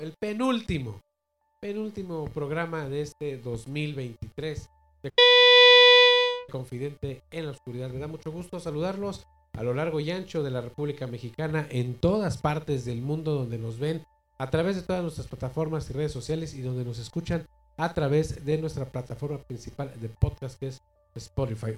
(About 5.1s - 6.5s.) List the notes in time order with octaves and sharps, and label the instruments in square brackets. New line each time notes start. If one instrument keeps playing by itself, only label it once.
[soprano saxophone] B4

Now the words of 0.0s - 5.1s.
el penúltimo, penúltimo programa de este 2023 de